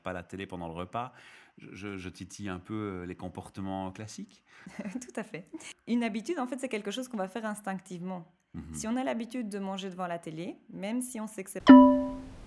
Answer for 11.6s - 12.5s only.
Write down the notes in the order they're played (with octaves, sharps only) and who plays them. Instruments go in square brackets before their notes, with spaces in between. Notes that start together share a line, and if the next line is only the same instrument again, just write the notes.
[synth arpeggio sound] C4 D5 B5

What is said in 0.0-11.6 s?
pas la télé pendant le repas. Je, titille un peu euh, les comportements classiques. Tout à fait. Une habitude, en fait, c'est quelque chose qu'on va faire instinctivement. Mhm. Si on a l'habitude de manger devant la télé, même si on sait que c'est